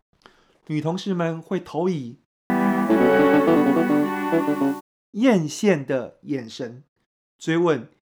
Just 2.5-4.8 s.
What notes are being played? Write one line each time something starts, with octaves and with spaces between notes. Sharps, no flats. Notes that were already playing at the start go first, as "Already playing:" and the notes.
Already playing: E3 G3 B3
A2 G3 C#4 F#4 A4
B2
C#3
D3
D3
E3 G3 B3 F#4
D3
C#3
E3
D3
G3 D4 F#4
E3
D3
C#3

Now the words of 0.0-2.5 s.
女同事们会投以